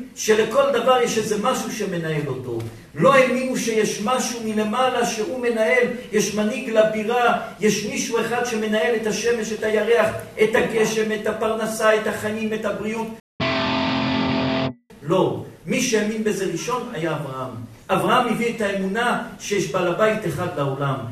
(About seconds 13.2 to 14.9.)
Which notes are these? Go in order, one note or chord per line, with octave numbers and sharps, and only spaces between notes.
C3 A3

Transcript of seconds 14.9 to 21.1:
לא. מי שהאמין בזה ראשון היה אברהם. אברהם הביא את האמונה שיש בעל הבית אחד לעולם.